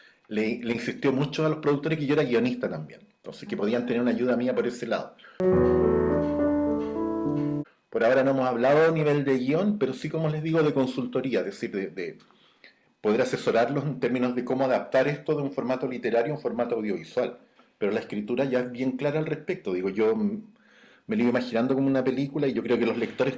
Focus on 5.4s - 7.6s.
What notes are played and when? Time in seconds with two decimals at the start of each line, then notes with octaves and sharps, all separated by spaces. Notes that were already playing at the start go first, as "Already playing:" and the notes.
Already playing: F#3
5.52 E2
5.81 A3
6.10 D4
6.39 D4
6.66 A3
6.95 E4
7.25 D3